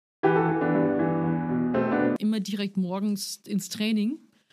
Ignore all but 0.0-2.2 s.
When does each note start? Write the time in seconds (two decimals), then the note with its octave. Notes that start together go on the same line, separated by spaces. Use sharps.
0.23 E3 G4 B4
0.36 F#4 A4
0.48 E3
0.61 B3 D4
0.75 G2
0.99 E3
1.24 E2
1.49 B2
1.74 B2 A3 C4
1.91 B3 D4
2.00 B2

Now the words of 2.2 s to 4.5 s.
immer direkt morgens ins Training.